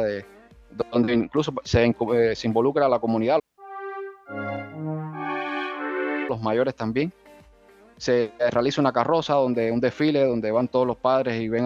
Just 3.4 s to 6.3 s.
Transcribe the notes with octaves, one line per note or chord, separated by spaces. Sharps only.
G4
G#2 C#4 F5
D#3
D4 F#4 D5 G5 G#5 C#6
D4 F#4 A4 C5